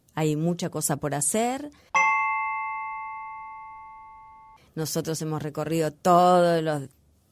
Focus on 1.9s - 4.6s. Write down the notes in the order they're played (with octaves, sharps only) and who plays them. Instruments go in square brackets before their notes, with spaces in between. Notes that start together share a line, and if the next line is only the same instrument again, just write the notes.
[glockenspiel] A5 C#6 C7 E7